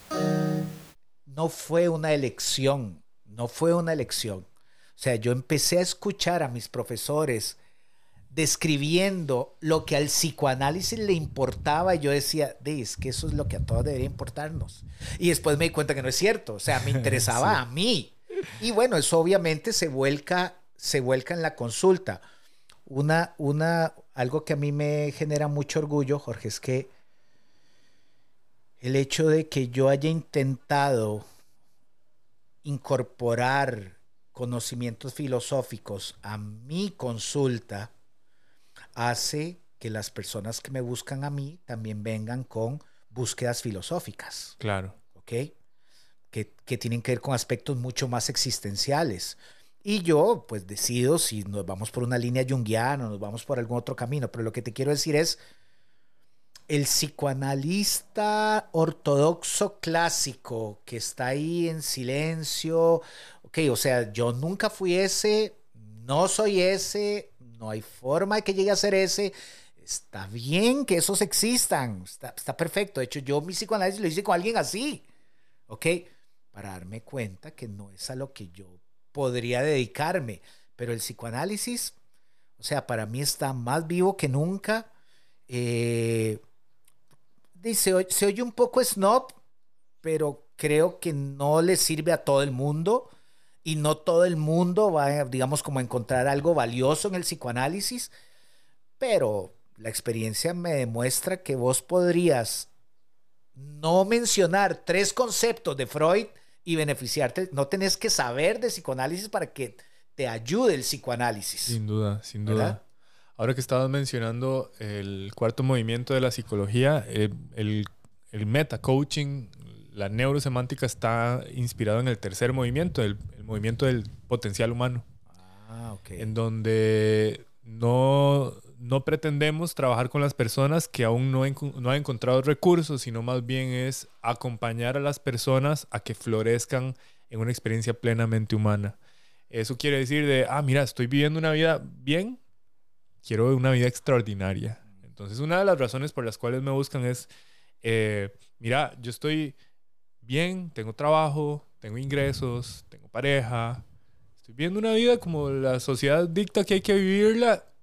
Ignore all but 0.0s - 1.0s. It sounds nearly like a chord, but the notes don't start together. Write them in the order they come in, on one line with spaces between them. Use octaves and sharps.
D#4 F#3 D#3